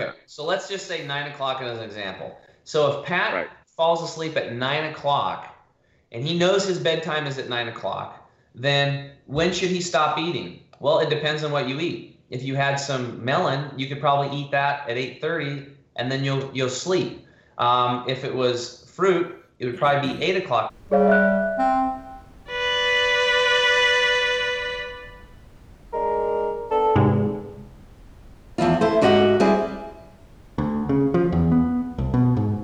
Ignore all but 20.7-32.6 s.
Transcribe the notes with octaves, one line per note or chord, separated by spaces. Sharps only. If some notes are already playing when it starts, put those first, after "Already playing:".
G3 G#4 C#5 F5
E5 F#6
C4
B4 D5
G#3 D4 A#4
B3 D4 A4
E2 G#2 C3 G#3
E2 F3 E4 F4
E4 A4 C5
G#2 F#4 G4 D#5 F#5
G3 C4 E4 G#4
D2
C#3
F3
E2
B3
C2
B2
G#2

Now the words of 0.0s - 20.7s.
that. So let's just say nine o'clock as an example. So if Pat right. falls asleep at nine o'clock, and he knows his bedtime is at nine o'clock, then when should he stop eating? Well, it depends on what you eat if you had some melon, you could probably eat that at 8:30, and then you'll you'll sleep. Um, if it was fruit, it would probably be eight o'clock.